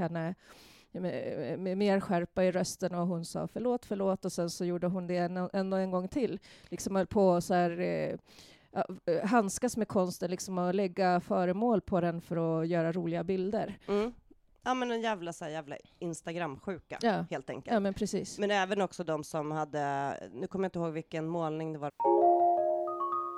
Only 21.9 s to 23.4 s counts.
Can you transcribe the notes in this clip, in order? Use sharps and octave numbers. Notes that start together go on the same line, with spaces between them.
A#5
F4 G#4 C#5 G#5
D#5
F5
F5
D#5
D#6
C#6
D#6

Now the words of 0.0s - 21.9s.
henne med, med mer skärpa i rösten och hon sa förlåt, förlåt och sen så gjorde hon det en, en, en gång till. Liksom höll på så här, handskas med konsten liksom och lägga föremål på den för att göra roliga bilder. mm, ja, men en jävla, så här, jävla Instagram-sjuka, Ja. helt enkelt. Ja, men precis. Men även också de som hade, nu kommer jag inte ihåg vilken målning det var